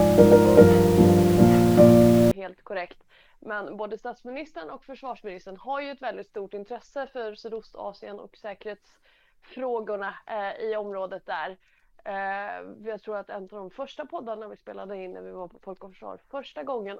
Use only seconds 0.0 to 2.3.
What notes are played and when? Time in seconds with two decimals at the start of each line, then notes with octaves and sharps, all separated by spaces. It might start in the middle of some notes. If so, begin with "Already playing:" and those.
Already playing: G#2 F3 D5 G#5
0.18 G#2 F3 A#4
0.32 A#4
0.45 C5
0.57 G2 F3 A#4
0.98 G2 F3
1.37 A#2 F3
1.77 A#2 F3 D5